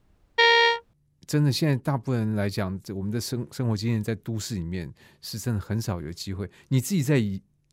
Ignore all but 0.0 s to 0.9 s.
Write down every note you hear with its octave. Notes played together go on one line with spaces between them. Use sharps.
A#4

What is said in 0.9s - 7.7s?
真的现在大部分人来讲，我们的生生活经验在都市里面是真的很少有机会。你自己在以